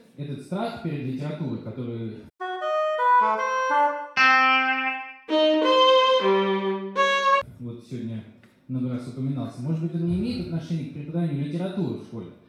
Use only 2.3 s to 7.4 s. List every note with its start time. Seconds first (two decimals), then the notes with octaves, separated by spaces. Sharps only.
2.41 F#4
2.61 D#5
2.99 B4
3.21 A3
3.38 C5
3.70 D4
4.17 C4
5.29 D#4
5.64 C5
6.23 G3
6.96 C#5